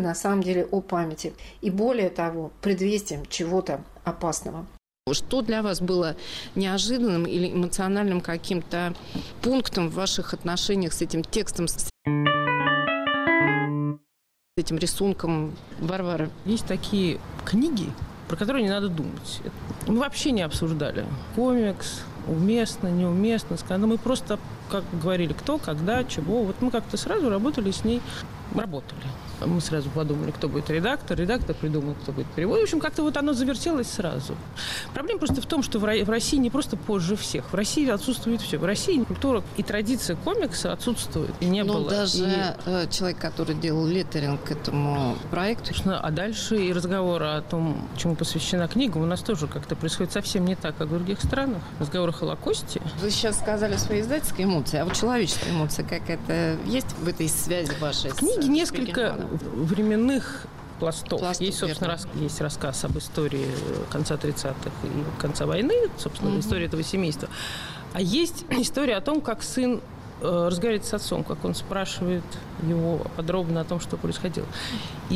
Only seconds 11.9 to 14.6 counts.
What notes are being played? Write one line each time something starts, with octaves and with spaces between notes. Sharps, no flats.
D3
D5
D3
B4
C#4
D5
C#4 E5
D5
C#4
E4
D3
G#4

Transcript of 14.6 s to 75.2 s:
этим рисунком Варвары? Есть такие книги, про которые не надо думать. Мы вообще не обсуждали. Комикс, уместно, неуместно. Но мы просто, как говорили, кто, когда, чего. Вот мы как-то сразу работали с ней, работали. Мы сразу подумали, кто будет редактор. Редактор придумал, кто будет перевод. В общем, как-то вот оно завертелось сразу. Проблема просто в том, что в России не просто позже всех. В России отсутствует все. В России культура и традиция комикса отсутствует. И не Но было. даже и... Э, человек, который делал леттеринг к этому проекту. А дальше и разговор о том, чему посвящена книга, у нас тоже как-то происходит совсем не так, как в других странах. Разговор о Холокосте. Вы сейчас сказали свои издательские эмоции, а вот человеческая эмоция какая-то есть в этой связи вашей? В книге несколько временных пластов. пластов есть, собственно, рас, есть рассказ об истории конца 30-х и конца войны, собственно, угу. история этого семейства. А есть история о том, как сын Э, разговаривает с отцом, как он спрашивает его подробно о том, что происходило. И